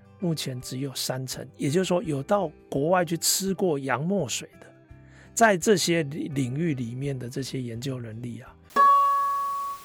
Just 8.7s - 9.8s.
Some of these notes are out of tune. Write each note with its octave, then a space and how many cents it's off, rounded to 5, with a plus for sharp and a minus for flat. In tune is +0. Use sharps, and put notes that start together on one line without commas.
C#5 +20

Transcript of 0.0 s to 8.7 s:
目前只有三成，也就是说有到国外去吃过洋墨水的，在这些领域里面的这些研究能力啊。